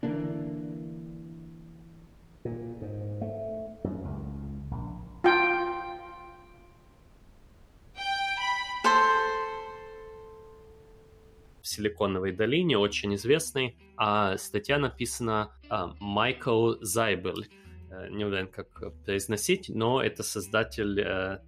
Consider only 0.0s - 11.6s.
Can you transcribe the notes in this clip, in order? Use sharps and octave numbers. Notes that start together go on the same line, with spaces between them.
D3 E3 A#3 D4
A#2
G#2
A3
F#2
C#2
A#1
F4 G5
G5
B5
A4 C5 C6